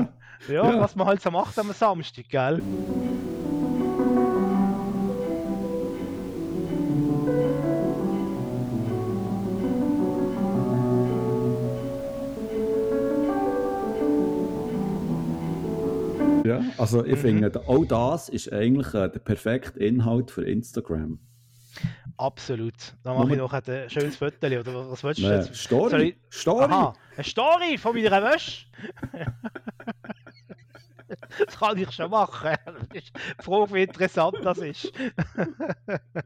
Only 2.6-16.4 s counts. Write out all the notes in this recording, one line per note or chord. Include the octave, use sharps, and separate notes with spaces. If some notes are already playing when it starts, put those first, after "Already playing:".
Already playing: G2 C#4
F#3
B3
F#2
E3
D4
B3
F#4
B3
F#4
G3
G3
G3
G3
B4
E4
G3
B4
F#2
F#2
F#2
E3
F#3
D4
D3
D3
B4
C#4
E4
F#3
G3
C#4
B2
B2
A2
F#4
G3
G3
F#3
B3
D4
F#3
C#4
G3
B2
B2
F#3
A3
B2
B2
C#5
C#4
C#5
C#4
A3
A3
C#4
C#4
D4
G4
B4
G4
A3
D4
F#3
A3
E2
G3
E2
E2
E3
F#2
A3
F#2
E3
D4